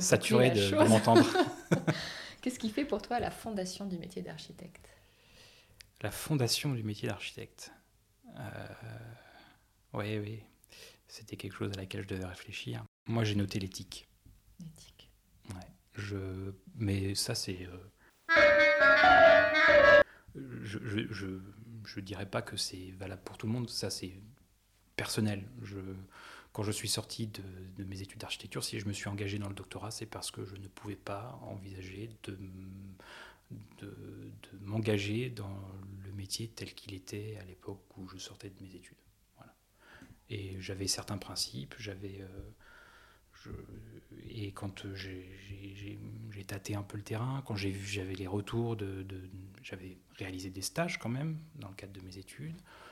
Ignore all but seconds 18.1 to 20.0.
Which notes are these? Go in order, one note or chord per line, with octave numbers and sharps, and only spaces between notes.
E4
D#4 D5
D#4
C#4 D#5
D4
C#4 F#5
F5
C#4 E5
D4 D#5
D#4
E4
D#4 D5
C#5
E4 D5